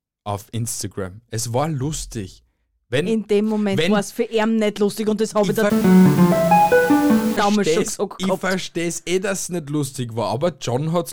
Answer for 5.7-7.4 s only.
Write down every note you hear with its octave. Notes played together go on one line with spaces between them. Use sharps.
A3
F#3
D3
F3
E5
G#5
B4
D4
A3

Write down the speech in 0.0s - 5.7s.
auf Instagram. Es war lustig. Wenn, In dem Moment war es für ihn nicht lustig und das habe ich, der